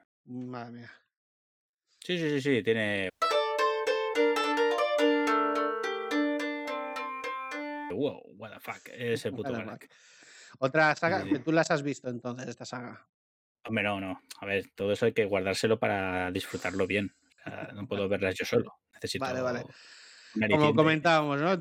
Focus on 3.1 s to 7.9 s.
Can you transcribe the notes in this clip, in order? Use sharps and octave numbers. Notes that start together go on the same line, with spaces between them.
E5
A4 D5
A4 C5
A4 C5
D4 A#4
A4
D4
A#4
F4
D5
D4 A#4
A3
A3
G4
D4
D4
C4
C4
C4
D4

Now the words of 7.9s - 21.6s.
Wow, what the fuck. Ese puto Otra saga, que tú las has visto entonces, esta saga. Hombre, no, no. A ver, todo eso hay que guardárselo para disfrutarlo bien. no puedo verlas yo solo. Necesito. Vale, vale. Como comentábamos, ¿no?